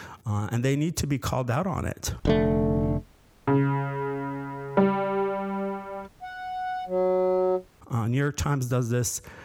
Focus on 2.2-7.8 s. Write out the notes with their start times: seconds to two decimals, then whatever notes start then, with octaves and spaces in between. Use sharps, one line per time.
2.25 F1 D3 A3
3.47 C#3
4.77 G3
6.23 F#5
6.87 F#3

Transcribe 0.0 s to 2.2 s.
Uh, and they need to be called out on it.